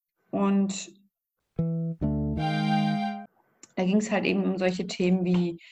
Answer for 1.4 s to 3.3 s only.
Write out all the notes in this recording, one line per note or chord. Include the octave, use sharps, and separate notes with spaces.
E3
D2 D3 A3
D#3 G#3 F5 G5